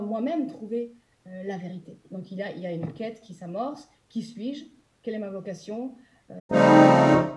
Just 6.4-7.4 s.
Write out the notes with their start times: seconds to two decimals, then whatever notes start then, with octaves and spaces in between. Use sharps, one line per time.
6.52 C#3 F3 G3 A3 C4 D#4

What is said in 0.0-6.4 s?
moi-même trouver euh, la vérité. Donc il y, a, il y a une quête qui s'amorce, qui suis-je, quelle est ma vocation,